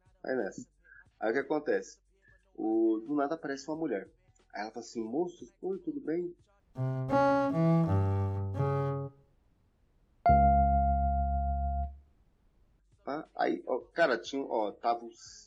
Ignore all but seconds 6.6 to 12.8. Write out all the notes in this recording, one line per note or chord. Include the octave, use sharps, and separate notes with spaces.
C3
C#4
E3
G2
C#3
C#2 F5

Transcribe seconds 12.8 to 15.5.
Tá? Aí, ó, cara, tinha, ó, tava,